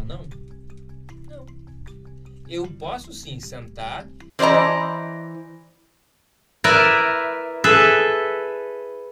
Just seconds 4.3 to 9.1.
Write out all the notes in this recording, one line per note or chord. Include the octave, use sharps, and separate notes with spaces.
E3 C5 D5 D#5 A#5
E4 A#4 B4 D5 E5
G#4 A4 B4 E5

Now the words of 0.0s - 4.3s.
Não. Eu posso sim sentar